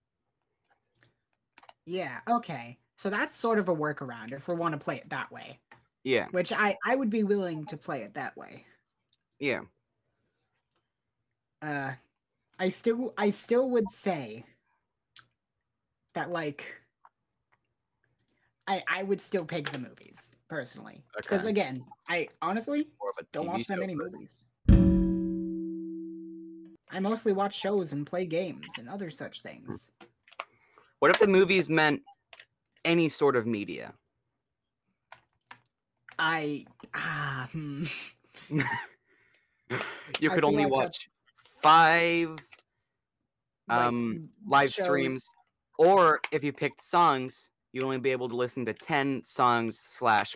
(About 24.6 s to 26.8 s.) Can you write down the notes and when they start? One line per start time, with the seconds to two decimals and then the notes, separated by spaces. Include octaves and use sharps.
24.69 F#3 E4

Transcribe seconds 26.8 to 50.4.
I mostly watch shows and play games and other such things. What if the movies meant any sort of media? I ah hmm. You could only like watch five Like, um live shows- streams or if you picked songs you'd only be able to listen to 10 songs slash